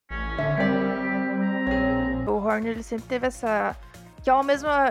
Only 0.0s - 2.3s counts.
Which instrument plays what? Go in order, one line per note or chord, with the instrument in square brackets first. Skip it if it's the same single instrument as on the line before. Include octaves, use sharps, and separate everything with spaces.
[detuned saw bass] A1 [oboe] C#4
[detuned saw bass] D3 [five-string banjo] E5
[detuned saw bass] G3 [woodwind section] C4 [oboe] G4 [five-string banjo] A#4 D5
[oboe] A#5
[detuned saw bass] A#1 [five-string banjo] G#4 C#5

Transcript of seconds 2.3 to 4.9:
O Horner ele sempre teve essa. Que é uma mesma.